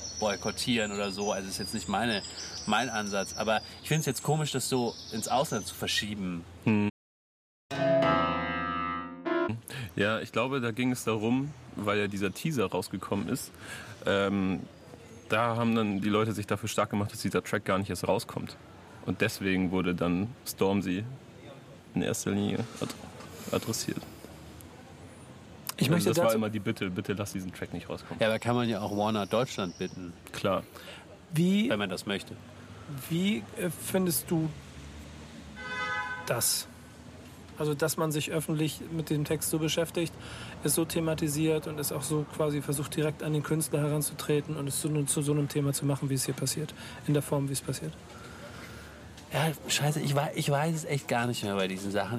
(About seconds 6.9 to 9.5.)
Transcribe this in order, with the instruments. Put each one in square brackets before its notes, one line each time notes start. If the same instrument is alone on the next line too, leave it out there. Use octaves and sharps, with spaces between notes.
[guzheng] C#3 E3 F3
[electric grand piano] E2 [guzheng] F3 C4 B5
[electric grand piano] D4 E4 F4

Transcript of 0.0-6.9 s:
boykottieren oder so. Also ist jetzt nicht meine, mein Ansatz, aber ich finde es jetzt komisch, das so ins Ausland zu verschieben.